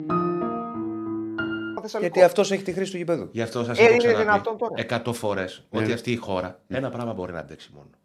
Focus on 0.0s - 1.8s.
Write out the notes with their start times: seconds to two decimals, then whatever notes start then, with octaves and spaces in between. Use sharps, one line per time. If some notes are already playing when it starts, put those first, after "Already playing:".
Already playing: D#3
0.09 F3 D#6
0.41 A#3
0.74 A2
1.06 A2
1.38 A2 F6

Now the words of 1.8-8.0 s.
Παθεσσαλικό. Γιατί αυτός έχει τη χρήση του γηπέδου. Γι' αυτό σας Ε, έχω είναι ξαναπεί δυνατόν τώρα. εκατό φορές ότι αυτή η χώρα ένα πράγμα μπορεί να αντέξει μόνο.